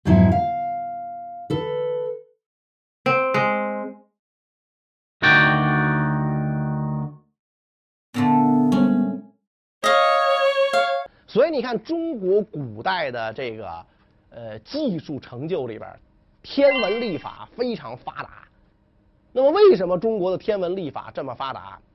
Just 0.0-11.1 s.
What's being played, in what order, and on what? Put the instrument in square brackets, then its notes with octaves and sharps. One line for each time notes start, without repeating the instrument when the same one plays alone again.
[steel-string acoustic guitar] F2 G#2 B2 F#3 G#3 E4
F5
A4 B4
[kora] C4
G#3
[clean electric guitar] D2 D#3 F#4 D5 G5
[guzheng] A#2 D3 A3 [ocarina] B3
[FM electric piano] G3 G#3 C4 [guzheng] C#4
[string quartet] C#5 [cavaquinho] D#5 F5
[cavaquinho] F5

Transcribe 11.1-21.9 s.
所以你看，中国古代的这个呃技术成就里边，天文历法非常发达。那么为什么中国的天文历法这么发达？